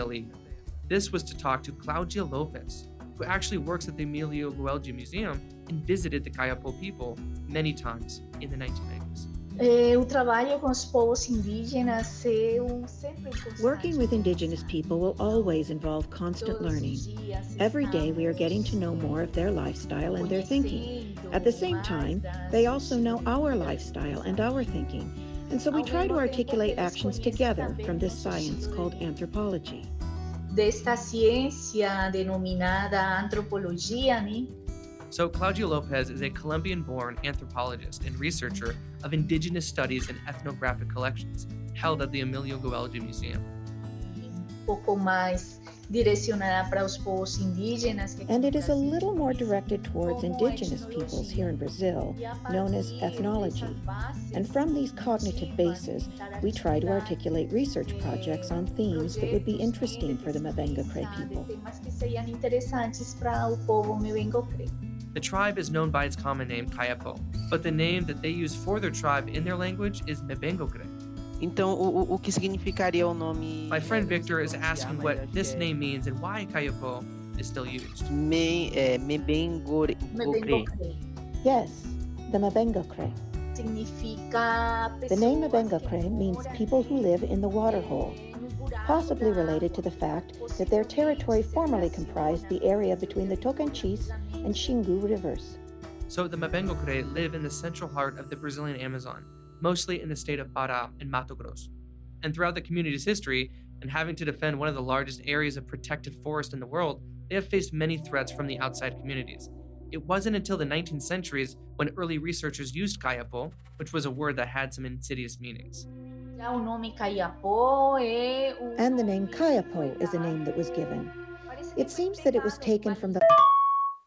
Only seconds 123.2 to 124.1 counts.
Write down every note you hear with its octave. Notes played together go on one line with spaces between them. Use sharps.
E5
D6
C#6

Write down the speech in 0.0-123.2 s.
a lead. This was to talk to Claudia Lopez, who actually works at the Emilio Goeldi Museum and visited the Kayapo people many times in the 1990s. Eh, o trabalho com os povos indígenas é um sempre constante. Working with Indigenous people will always involve constant learning. Every day we are getting to know more of their lifestyle and their thinking. At the same time, they also know our lifestyle and our thinking. And so we try to articulate actions together from this science called anthropology. Desta ciência denominada antropologia, né? So, Claudia Lopez is a Colombian born anthropologist and researcher of indigenous studies and ethnographic collections held at the Emilio Goeldi Museum. Um pouco mais direcionada para os povos indígenas. And it is a little more directed towards indigenous peoples here in Brazil, etnologia. A known as ethnology. And from these cognitive bases, we try to articulate research eh, projects on themes that would be interesting for the Mabenga Cree people. Temas que sejam interessantes para o povo Mabenga Cree. The tribe is known by its common name, Kayapo, but the name that they use for their tribe in their language is Mabengo Mebengokre. Então, o, o que significaria o nome? My friend Victor is asking what this name means and why Kayapo is still used. Me, é, Mebengore. Mebengocre. Yes, the Mabengokre. Significa The name pessoas Mabengokre means people who live in the water hole, possibly related to the fact that their territory formerly comprised the area between the Tocantins and Xingu rivers. So the Mabengokre live in the central heart of the Brazilian Amazon, mostly in the state of Pará and Mato Grosso. And throughout the community's history, and having to defend one of the largest areas of protected forest in the world, they have faced many threats from the outside communities. It wasn't until the 19th centuries when early researchers used kayapo, which was a word that had some insidious meanings. Já o nome Caiapó é o And the name Kayapo is a name that was given. It seems that it was taken from the